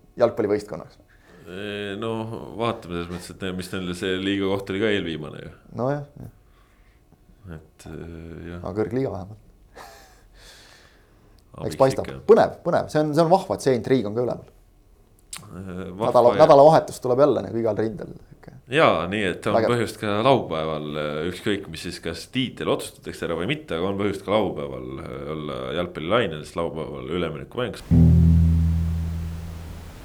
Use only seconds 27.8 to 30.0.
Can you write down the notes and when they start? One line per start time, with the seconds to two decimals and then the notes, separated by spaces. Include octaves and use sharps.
27.91 E2 B2